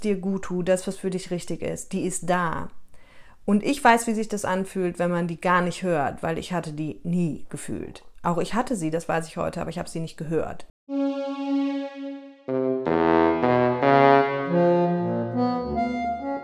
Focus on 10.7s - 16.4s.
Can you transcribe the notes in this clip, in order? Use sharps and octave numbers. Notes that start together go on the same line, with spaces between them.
C#4
C3
E2
B2
C#3
F3
A#2
B3
D2
F5
C#4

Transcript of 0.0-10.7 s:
dir gut tut, das, was für dich richtig ist, die ist da. Und ich weiß, wie sich das anfühlt, wenn man die gar nicht hört, weil ich hatte die nie gefühlt. Auch ich hatte sie, das weiß ich heute, aber ich habe sie nicht gehört.